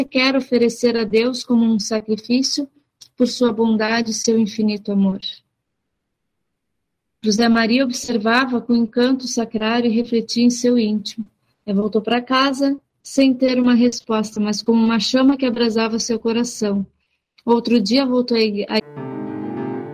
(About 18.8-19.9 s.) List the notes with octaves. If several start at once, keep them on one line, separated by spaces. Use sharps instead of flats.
D3
C3
G#2
G#2
A#2
C3
D3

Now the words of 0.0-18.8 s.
quer oferecer a Deus como um sacrifício por sua bondade e seu infinito amor? José Maria observava com encanto o sacrário e refletia em seu íntimo. Ele voltou para casa sem ter uma resposta, mas como uma chama que abrasava seu coração. Outro dia voltou à